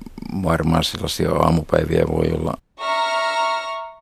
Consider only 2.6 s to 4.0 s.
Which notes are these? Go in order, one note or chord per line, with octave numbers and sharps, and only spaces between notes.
E5 A#5 C#6 F6 A#6